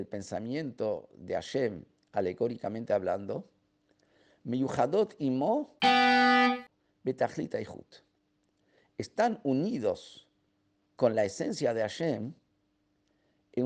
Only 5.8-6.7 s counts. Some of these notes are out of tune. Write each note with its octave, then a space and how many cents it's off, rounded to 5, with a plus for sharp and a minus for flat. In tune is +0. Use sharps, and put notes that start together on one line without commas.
B3 +0 G5 +0